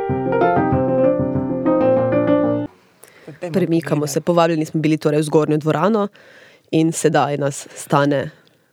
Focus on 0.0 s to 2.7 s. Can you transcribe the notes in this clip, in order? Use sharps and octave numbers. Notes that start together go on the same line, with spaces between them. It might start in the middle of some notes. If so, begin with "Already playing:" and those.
Already playing: G4 A#4
C3
F3
A#4
F3 F4 A4
C3 D#4 G4
C3 C4
F3 C4
C4
F3 D4
C3
C3
F3
F3 C4 D#4
A#2 C4
A#2 C4
F3 D4
F3 D4
A#2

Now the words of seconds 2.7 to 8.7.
Premikamo se, povabljeni smo bili torej v zgornjo dvorano in sedaj nas stane